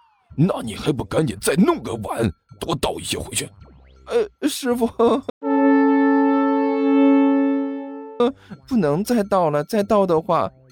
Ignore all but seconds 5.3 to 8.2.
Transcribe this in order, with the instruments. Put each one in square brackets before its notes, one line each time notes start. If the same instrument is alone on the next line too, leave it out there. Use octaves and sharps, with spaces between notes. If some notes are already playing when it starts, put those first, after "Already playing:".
[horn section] C#4 A4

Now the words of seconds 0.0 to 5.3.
：“那你还不赶紧再弄个碗，多倒一些回去？”“呃，师傅，